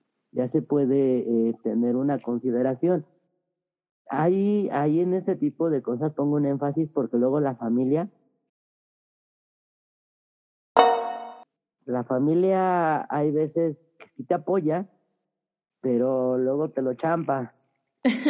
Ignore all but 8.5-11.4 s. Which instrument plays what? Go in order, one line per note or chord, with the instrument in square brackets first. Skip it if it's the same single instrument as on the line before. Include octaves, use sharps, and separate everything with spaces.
[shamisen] A#3 F#4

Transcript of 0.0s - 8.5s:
ya se puede eh, tener una consideración. Ahí, ahí en ese tipo de cosas pongo un énfasis porque luego la familia,